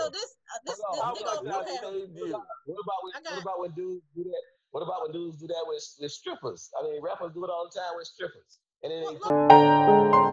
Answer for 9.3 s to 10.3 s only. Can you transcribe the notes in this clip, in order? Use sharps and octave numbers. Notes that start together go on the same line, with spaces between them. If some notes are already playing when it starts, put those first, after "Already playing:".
Already playing: D3 D4 G#5
D3 G5 A#5
G#3
C6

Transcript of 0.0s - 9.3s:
so this uh, this, Hold this on, how nigga, much I okay. saved you. What about when, what about when dudes do that? What about when dudes do that with, with strippers? I mean, rappers do it all the time with strippers, and then Whoa, they whoa,